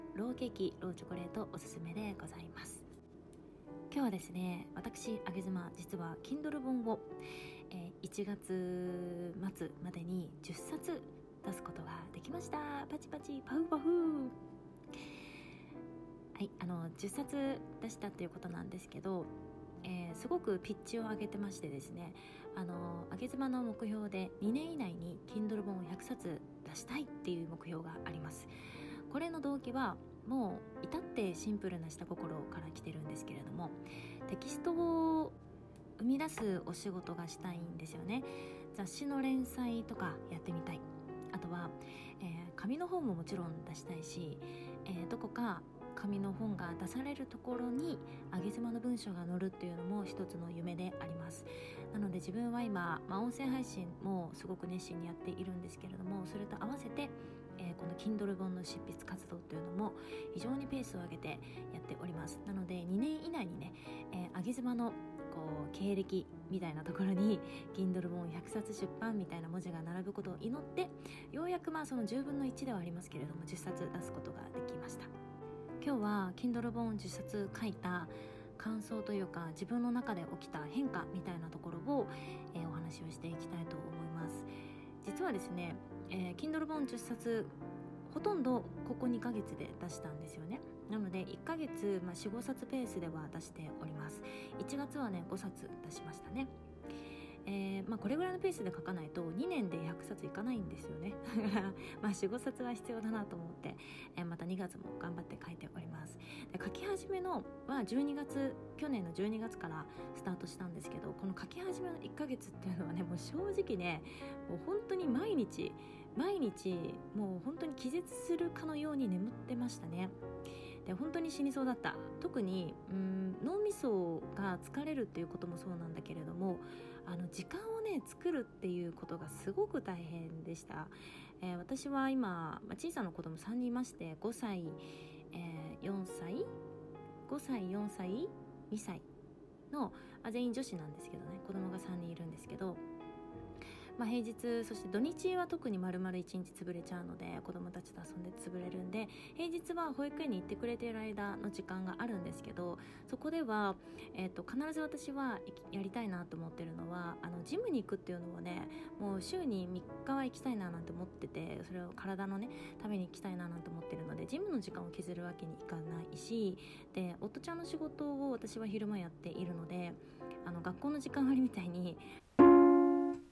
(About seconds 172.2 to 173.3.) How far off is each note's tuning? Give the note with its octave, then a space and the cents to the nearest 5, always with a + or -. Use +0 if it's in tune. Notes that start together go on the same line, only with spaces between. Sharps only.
C#4 +30 F4 +0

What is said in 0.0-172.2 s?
ローケーキローチョコレートおすすめでございます。今日はですね私あげ妻実は Kindle 本を、えー、1月末までに10冊 出すことができました。パチパチパフパフ。はいあの10冊出したっていうことなんですけど えー、すごくピッチを上げてましてですね あの上げ妻の目標で2年以内に Kindle 本を100冊出したいっていう目標があります。これの動機はもう至ってシンプルな下心から来てるんですけれどもテキストを生み出すお仕事がしたいんですよね。雑誌の連載とかやってみたい。あとは、えー、紙の本ももちろん出したいし、えー、どこか紙の本が出されるところに上げ妻の文章が載るっていうのも一つの夢であります。なので自分は今、まあ、音声配信もすごく熱心にやっているんですけれどもそれと合わせて えー、この Kindle 本の執筆活動というのも 非常にペースを上げてやっております。なので2年以内にね、えー、上げ妻のこう経歴みたいなところに Kindle 本100冊出版みたいな文字が並ぶことを祈って ようやくまあその10分の1ではありますけれども10冊出すことができました。今日は Kindle 本10冊書いた 感想というか自分の中で起きた変化みたいなところを、えー、お話をしていきたいと思います。実はですね えー、Kindle 本10冊 ほとんどここ2ヶ月で出したんですよね。なので1ヶ月、まあ、45冊ペースでは出しております。1月はね5冊出しましたね。えー、まあ、これぐらいのペースで書かないと2年で100冊いかないんですよね。まあ45冊は必要だなと思って、えー、また2月も頑張って書いております。で書き始めのは12月去年の12月からスタートしたんですけどこの書き始めの1ヶ月っていうのはねもう正直ね もう本当に毎日毎日もう本当に気絶するかのように眠ってましたね。で本当に死にそうだった。特にうん脳みそが疲れるっていうこともそうなんだけれどもあの時間をね作るっていうことがすごく大変でした、えー、私は今、まあ、小さな子供3人いまして5歳、えー、4歳？5歳4歳？2歳 のあ全員女子なんですけどね。子供が3人いるんですけど。まあ、平日そして土日は特に丸々1日潰れちゃうので子供たちと遊んで潰れるんで平日は保育園に行ってくれている間の時間があるんですけどそこでは、えーと、必ず私はやりたいなと思ってるのはあのジムに行くっていうのをね もう週に3日は行きたいななんて思っててそれを体のね ために行きたいななんて思ってるのでジムの時間を削るわけにいかないしで夫ちゃんの仕事を私は昼間やっているのであの学校の時間割みたいに、